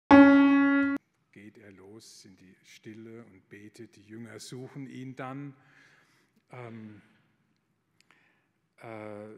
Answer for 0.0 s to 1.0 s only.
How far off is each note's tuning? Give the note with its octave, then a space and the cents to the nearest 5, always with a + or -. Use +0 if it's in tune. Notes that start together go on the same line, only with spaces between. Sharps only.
C#4 +10